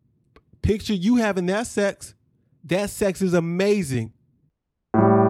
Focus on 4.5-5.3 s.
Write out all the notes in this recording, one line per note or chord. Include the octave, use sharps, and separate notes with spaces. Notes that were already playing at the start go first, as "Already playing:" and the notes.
A2 G3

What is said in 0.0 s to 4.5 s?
picture you having that sex. That sex is amazing